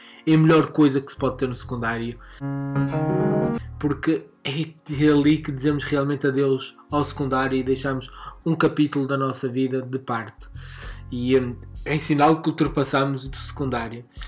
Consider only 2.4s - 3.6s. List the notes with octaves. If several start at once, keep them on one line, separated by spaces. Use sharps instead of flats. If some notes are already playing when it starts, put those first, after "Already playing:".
Already playing: C#3
C#3
D#3
F#3
G#3
G#3
A#3